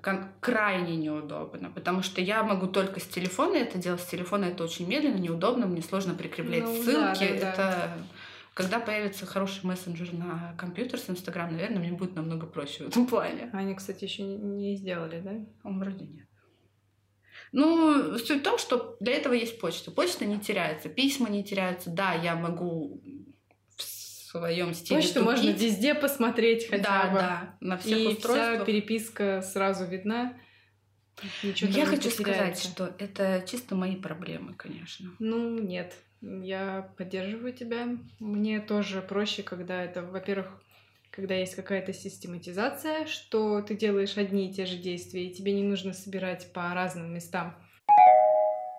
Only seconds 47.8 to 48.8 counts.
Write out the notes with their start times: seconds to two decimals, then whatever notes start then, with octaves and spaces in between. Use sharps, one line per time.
47.89 G#5
47.98 F#5
48.07 D#5